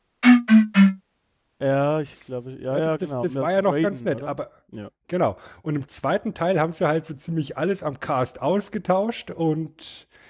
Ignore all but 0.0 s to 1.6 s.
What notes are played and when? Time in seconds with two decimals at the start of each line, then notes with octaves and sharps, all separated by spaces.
0.24 B3
0.49 A3
0.75 G3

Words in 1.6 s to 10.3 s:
Ja, ich glaube, ja, ja, das, genau. das Mit war ja noch Raiden, ganz nett, oder? aber Ja. genau. Und im zweiten Teil haben sie halt so ziemlich alles am Cast ausgetauscht und